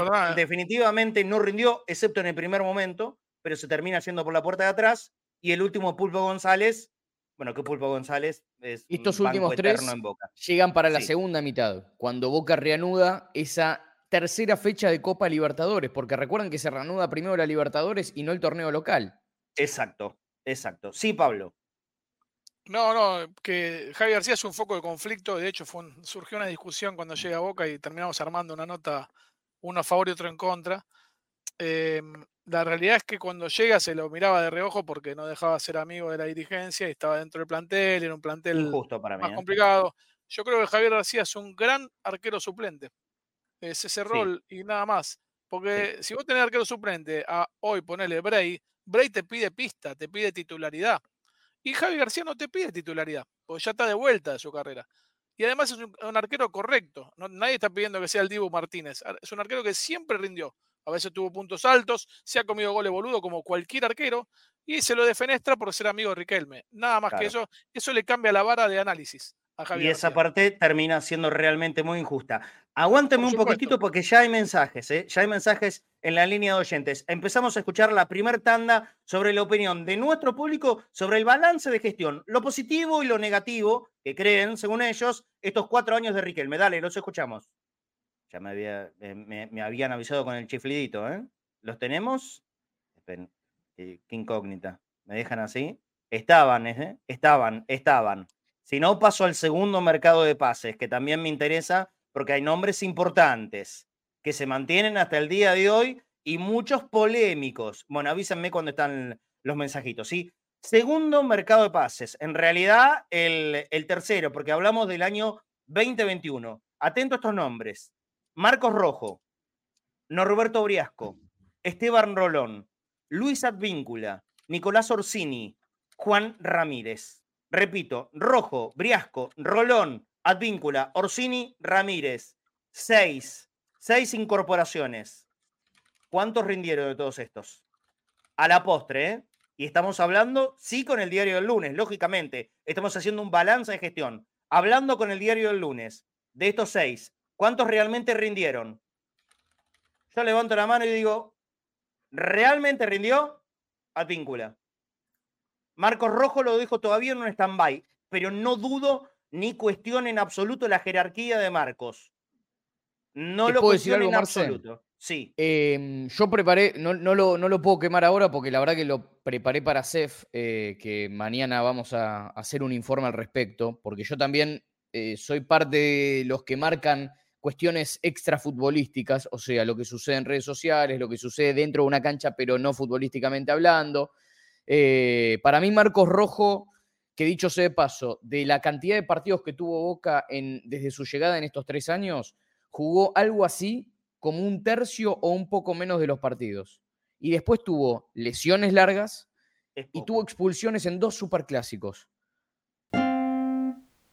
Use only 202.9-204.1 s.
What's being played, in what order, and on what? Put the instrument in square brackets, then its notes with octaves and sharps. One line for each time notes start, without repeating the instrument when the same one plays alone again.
[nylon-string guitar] C4 D5 F5